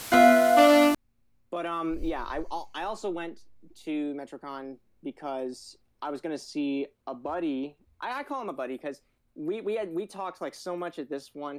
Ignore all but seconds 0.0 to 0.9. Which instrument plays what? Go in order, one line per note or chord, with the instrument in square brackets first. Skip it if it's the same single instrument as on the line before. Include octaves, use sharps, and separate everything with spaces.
[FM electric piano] B3 F5 F#6 [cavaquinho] F4 E5
[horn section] D4